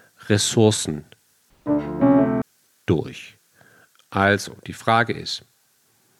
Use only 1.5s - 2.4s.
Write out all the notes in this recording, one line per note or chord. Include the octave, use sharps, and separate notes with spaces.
D2 D4
F3
C3 C#4
A3